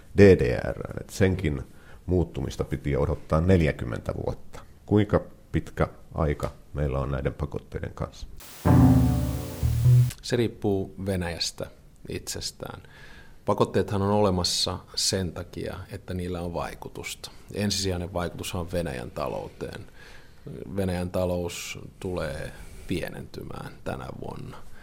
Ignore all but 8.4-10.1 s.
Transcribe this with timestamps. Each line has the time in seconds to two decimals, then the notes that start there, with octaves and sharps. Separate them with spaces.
8.65 F2 B2 D3
8.78 C#2 C4
9.63 D#1
9.85 B2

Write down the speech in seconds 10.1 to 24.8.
Se riippuu Venäjästä itsestään. Pakotteethan on olemassa sen takia, että niillä on vaikutusta. Ensisijainen vaikutus on Venäjän talouteen. Venäjän talous tulee pienentymään tänä vuonna.